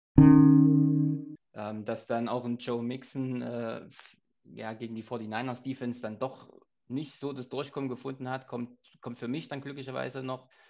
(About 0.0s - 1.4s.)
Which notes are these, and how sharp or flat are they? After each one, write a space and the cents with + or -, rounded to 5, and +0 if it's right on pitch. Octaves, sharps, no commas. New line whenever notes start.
D#3 -35 C#4 -25